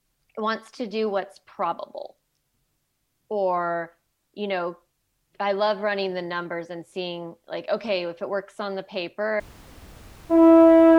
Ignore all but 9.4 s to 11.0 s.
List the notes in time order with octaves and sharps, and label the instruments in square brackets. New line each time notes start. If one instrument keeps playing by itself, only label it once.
[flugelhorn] E4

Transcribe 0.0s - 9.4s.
wants to do what's probable or you know I love running the numbers and seeing like okay if it works on the paper